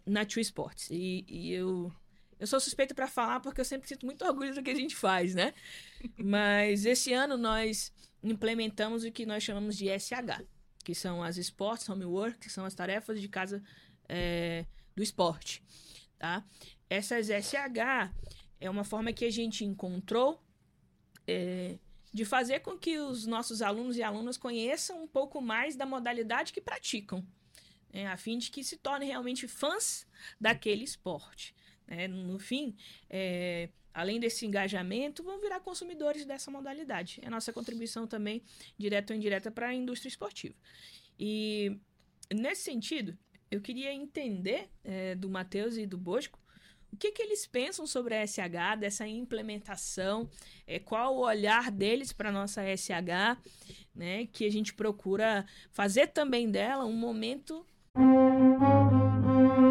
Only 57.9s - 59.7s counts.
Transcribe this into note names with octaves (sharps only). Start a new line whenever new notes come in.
C4
G#2 C#4
C4
C4